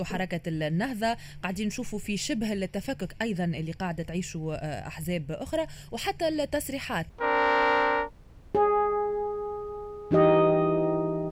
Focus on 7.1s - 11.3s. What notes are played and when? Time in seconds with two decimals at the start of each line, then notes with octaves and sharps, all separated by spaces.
7.21 C4 D4 A#4
8.55 G#4
10.11 E3 D#4 G4 D#5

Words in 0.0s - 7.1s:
حركة النهضة قاعدين نشوفوا في شبه التفكك أيضا اللي قاعدة تعيشوا آه، أحزاب أخرى. وحتى التصريحات